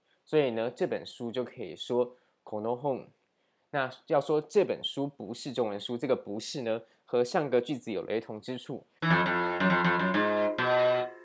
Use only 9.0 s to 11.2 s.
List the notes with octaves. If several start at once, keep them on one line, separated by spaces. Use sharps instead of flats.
E3
F2
F2
F#2
F2
F2
F#2
G#2
B2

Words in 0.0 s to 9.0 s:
所以呢，这本书就可以说 no home。那要说这本书不是中文书，这个不是呢，和上个句子有雷同之处，